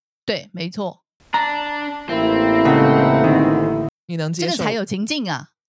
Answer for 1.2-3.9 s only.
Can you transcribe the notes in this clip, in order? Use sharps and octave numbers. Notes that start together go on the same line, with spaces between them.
D4 A#5
A1 A#3 C4 E4
C#2 G2 C#3 D#4 A4 F#5
G#2 D3 D#3